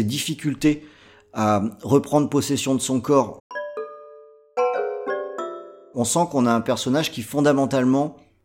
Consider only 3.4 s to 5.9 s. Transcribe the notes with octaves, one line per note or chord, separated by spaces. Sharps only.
D5 B5
A4
B4 F#5 G#5 A#5 C6
G#4 A#4 C5 C#5 F5
C#4 G4 C5 D5
F4 E5 D6 E6